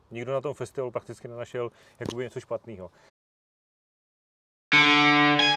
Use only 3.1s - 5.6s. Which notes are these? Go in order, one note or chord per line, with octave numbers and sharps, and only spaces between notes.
D3
G#5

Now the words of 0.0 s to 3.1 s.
Nikdo na tom festivalu prakticky nenašel jakoby něco špatného.